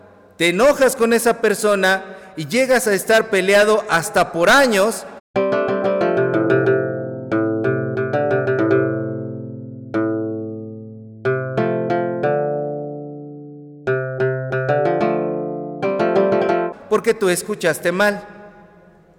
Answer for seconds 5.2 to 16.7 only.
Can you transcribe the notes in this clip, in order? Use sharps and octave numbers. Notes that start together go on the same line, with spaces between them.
G3 C4
A3 D4
G3 C4
G3 C4
F3 A3
C3
A2
C3
C3
A2
C3
C3
D3
C3
C3
A2
C3
A2
C3
F3 A3
F3
D3
C3
C3
C3
D3
F3
F3 A3
G3 C4
F3 A3
G3 C4
F3 A3
C4
F3 A3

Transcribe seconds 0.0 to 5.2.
te enojas con esa persona y llegas a estar peleado hasta por años